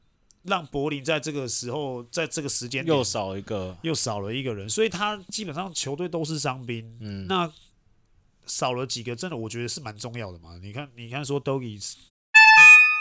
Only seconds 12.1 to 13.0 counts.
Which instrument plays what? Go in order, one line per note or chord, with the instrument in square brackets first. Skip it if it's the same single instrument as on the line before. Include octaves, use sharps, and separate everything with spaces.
[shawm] A5
A5
D#6